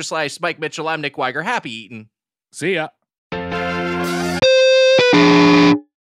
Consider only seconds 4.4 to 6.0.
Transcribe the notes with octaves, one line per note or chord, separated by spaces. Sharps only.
C5
B4
D4 G#4